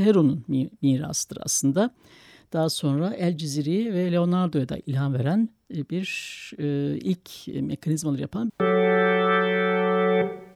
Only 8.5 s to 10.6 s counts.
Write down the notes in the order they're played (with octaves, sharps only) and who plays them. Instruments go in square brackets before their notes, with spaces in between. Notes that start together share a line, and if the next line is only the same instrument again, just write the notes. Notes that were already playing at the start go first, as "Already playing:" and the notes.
[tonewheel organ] F#3 G4 A4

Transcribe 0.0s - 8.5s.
Heron'un mirasıdır aslında. Daha sonra El Ciziri ve Leonardo'ya da ilham veren e, bir e, ilk mekanizmaları yapan